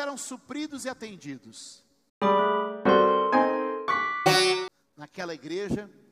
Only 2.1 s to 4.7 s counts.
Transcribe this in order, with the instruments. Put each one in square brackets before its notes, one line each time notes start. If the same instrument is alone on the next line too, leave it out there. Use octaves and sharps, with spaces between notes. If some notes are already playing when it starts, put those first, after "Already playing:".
[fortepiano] G3 [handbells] G#4 B5 D6
[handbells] A3
[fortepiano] G3 C4 F#4 [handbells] A4 A#4 C6
[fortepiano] C4 D#4 G#5
[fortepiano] C#6 [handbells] D6 F#6 B6
[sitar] F#3 F#4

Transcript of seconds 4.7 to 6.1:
Naquela igreja,